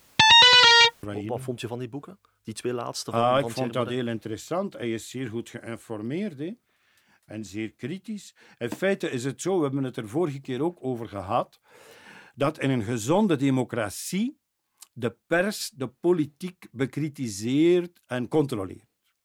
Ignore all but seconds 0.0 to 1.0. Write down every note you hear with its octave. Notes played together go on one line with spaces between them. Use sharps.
A5
A#5
B4
B4
A#4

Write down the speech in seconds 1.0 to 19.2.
wat vond je van die boeken? Die twee laatste van, Ah, ik van vond dat heel interessant. Hij is zeer goed geïnformeerd hè? en zeer kritisch. In feite is het zo, we hebben het er vorige keer ook over gehad, dat in een gezonde democratie de pers de politiek bekritiseert en controleert.